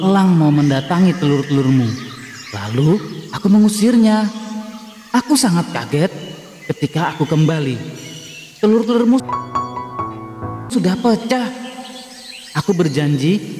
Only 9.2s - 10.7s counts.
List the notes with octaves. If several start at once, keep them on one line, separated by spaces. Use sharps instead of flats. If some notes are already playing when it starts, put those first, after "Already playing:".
Already playing: G#1 B2
B5
C#6
B2 C#6
B5
A2 C#6
A1